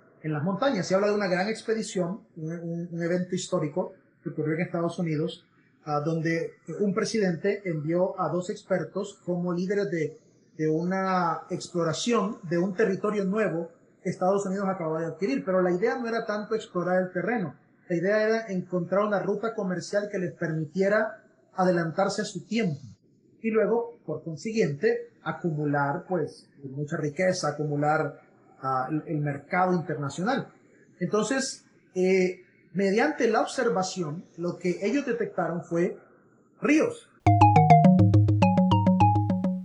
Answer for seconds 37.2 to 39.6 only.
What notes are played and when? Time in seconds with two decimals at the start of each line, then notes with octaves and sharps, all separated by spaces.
37.26 G#2 F5
37.41 G#2 G#5
37.56 D#3 F#5
37.70 D#3 F5
37.84 F#3
37.99 G#2
38.14 G#2
38.28 G#2
38.42 F#3 G#5
38.57 F#3
38.71 G#2 A#5
38.87 F#3
39.00 G#2 G#5
39.15 G#2
39.30 F#3
39.44 F#3